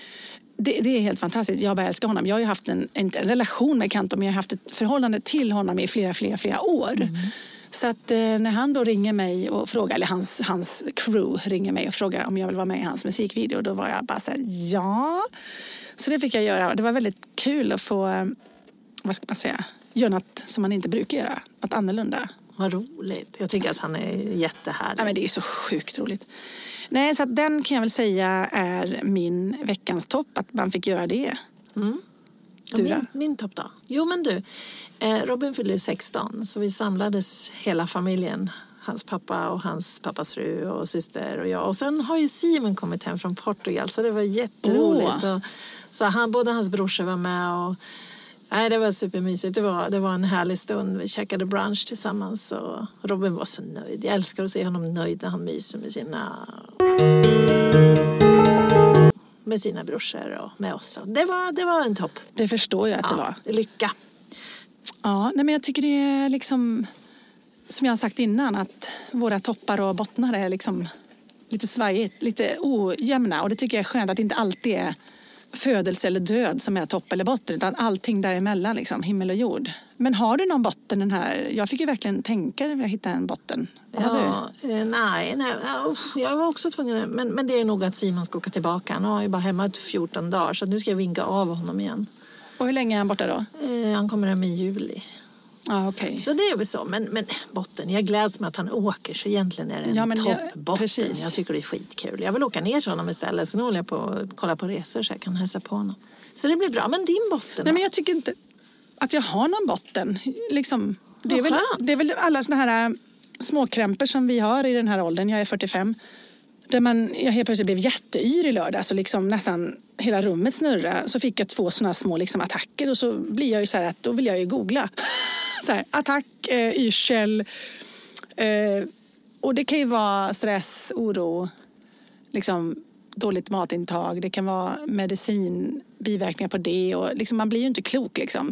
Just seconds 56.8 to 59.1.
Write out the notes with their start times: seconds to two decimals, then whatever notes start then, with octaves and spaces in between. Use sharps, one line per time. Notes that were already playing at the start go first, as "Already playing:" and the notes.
Already playing: F#4
56.98 D#3
57.23 A3
57.48 D#4
57.72 D#3
57.96 D#3
58.20 A3 G#4
58.39 A4
58.45 D#4
58.58 A4
58.69 D#3
58.75 G#4
58.94 D#3 F#4